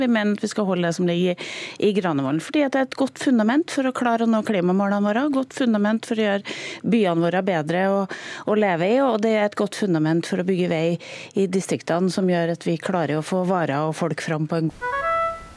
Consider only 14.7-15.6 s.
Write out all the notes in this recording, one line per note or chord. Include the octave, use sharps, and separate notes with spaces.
B4
C#5
E5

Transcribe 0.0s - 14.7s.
Vi mener at vi skal holde det som ligger i Granavolden. Fordi det er et godt fundament for å klare å nå klimamålene våre. Godt fundament for å gjøre byene våre bedre å, å leve i. Og det er et godt fundament for å bygge vei i distriktene som gjør at vi klarer å få varer og folk fram på en